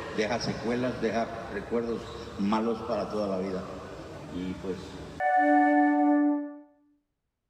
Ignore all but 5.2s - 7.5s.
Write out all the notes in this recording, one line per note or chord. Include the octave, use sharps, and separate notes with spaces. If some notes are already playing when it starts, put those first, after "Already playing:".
Already playing: D5 F#5
D4
D4
D4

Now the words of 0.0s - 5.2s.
deja secuelas, deja recuerdos malos para toda la vida. Y pues